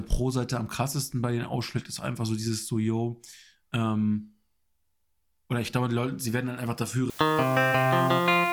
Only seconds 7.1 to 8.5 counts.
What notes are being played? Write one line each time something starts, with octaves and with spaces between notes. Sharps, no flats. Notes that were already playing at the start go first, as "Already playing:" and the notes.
D#3
C3
C4
C3
F3
F3
F4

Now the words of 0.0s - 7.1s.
Pro-Seite am krassesten bei denen ausschlägt, ist einfach so dieses so, yo, ähm, oder ich glaube, die Leute, sie werden dann einfach dafür